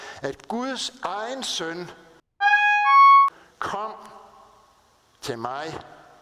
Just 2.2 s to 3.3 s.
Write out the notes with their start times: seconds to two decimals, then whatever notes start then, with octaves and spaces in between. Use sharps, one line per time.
2.41 G#5
2.85 C#6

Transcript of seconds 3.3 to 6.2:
kom til mig,